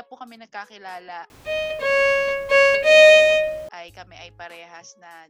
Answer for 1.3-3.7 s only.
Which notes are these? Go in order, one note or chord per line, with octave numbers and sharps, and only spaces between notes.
D#5
C#5
C#5
D#5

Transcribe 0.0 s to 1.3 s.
po kami nagkakilala